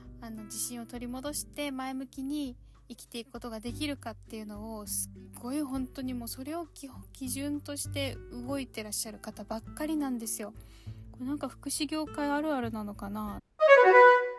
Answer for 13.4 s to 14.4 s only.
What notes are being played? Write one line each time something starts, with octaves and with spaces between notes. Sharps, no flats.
D#5
C#5
B4
F#4
B4